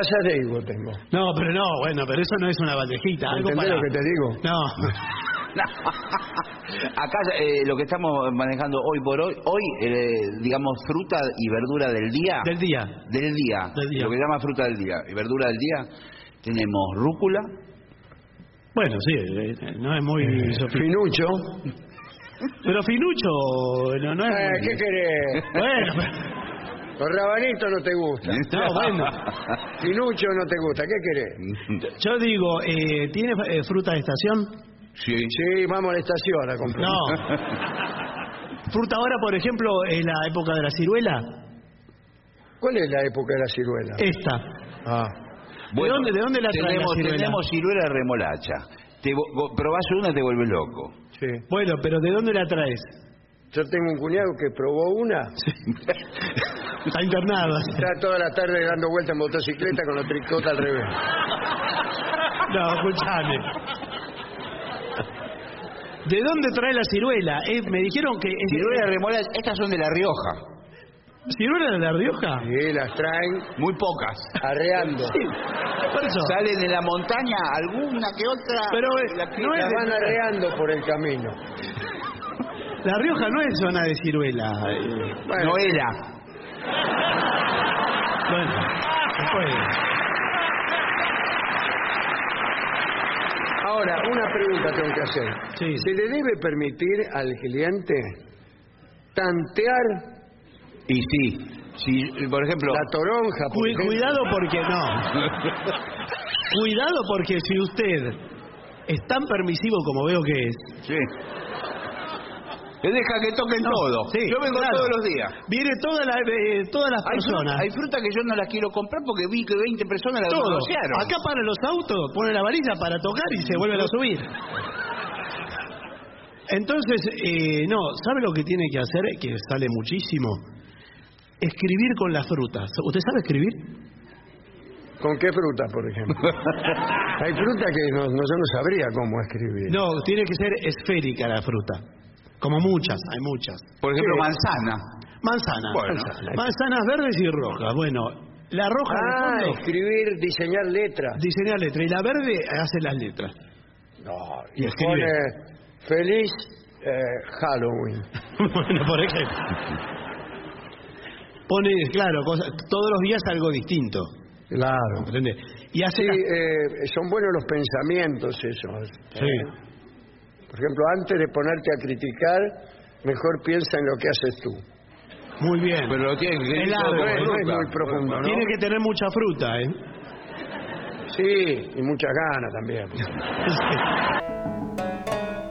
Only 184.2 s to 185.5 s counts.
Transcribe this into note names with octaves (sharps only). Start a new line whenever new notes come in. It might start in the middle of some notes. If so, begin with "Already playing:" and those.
Already playing: E3
A3
G#2
G#2
F#3 G3
G3
A3
G3 G#3
E4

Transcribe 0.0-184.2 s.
de higo tengo. No, pero no, bueno, pero eso no es una bandejita. Algo ¿Entendés para... lo que te digo? No. Acá eh, lo que estamos manejando hoy por hoy, hoy eh, digamos fruta y verdura del día. Del día. Del día. Del día. Lo que se llama fruta del día y verdura del día. Tenemos rúcula, Bueno, sí, eh, no es muy sofisticado. Finucho. Pero Finucho no, no es Eh, muy- ¿Qué querés? Bueno, pero- Los rabanitos no te gustan. no, bueno. Finucho no te gusta. ¿Qué querés? Yo digo, eh, ¿tiene eh, fruta de estación? Sí. Sí, vamos a la estación a comprar. No. Fruta ahora, por ejemplo, en la época de la ciruela. ¿Cuál es la época de la ciruela? Esta. Ah. ¿De dónde- de dónde la trae tenemos, la ciruela? Tenemos ciruela remolacha. Te, probás una te vuelve loco. Sí. Bueno, pero ¿de dónde la traes? Yo tengo un cuñado que probó una. Está internado. Está toda la tarde dando vueltas en motocicleta con los tricotas al revés. No, escuchame. ¿De dónde trae la ciruela? Eh, me dijeron que... Ciruela remolacha, estas son de La Rioja. ¿Ciruela de la Rioja? Sí, las traen Muy pocas. arreando. Sí, por eso. Salen de la montaña, alguna que otra. Pero eh, La no es Las van de- arreando por el camino. La Rioja no es zona de ciruela. Bueno, No era. Bueno, puede. Ahora, una pregunta tengo que hacer. Sí. ¿Se le debe permitir al cliente tantear Y sí, si, por ejemplo, la toronja? por Cu- ejemplo? cuidado porque no. Cuidado porque si usted es tan permisivo como veo que es. sí. Que deja que toquen No, todo. sí, Yo vengo claro. todos los días. Viene toda la, eh, todas las Hay fruta, personas. hay fruta que yo no las quiero comprar porque vi que 20 personas la negociaron. Acá para los autos, pone la varilla para tocar y se vuelven a subir. Entonces, eh, no, ¿sabe lo que tiene que hacer? Que sale muchísimo. Escribir con las frutas. ¿Usted sabe escribir? ¿Con qué fruta, por ejemplo? Hay fruta que no, no- yo no sabría cómo escribir. No, tiene que ser esférica la fruta. Como muchas, hay muchas. Por ejemplo, manzana. Manzana. Bueno. Manzana. Manzanas verdes y rojas. Bueno, la roja de Ah, fondo escribir, diseñar letras. diseña letra y la verde hace las letras. No, Y y escribe. pone feliz eh, Halloween. bueno, por ejemplo. Pone, claro, cosas- todos los días algo distinto. Claro. ¿Entendés? Y hace Sí, las- eh, son buenos los pensamientos esos. Sí. ¿eh? Por ejemplo, antes de ponerte a criticar, mejor piensa en lo que haces tú. Muy bien. Pero lo tiene que no es muy profundo, ¿no? Tiene que tener mucha fruta, ¿eh? Sí, y muchas ganas también.